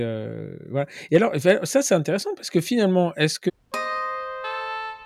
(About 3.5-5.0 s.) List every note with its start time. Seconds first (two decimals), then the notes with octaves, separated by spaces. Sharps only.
3.74 C5 D#5
4.44 A4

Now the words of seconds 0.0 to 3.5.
Euh, voilà. Et alors, ça, c'est intéressant parce que finalement, est-ce que.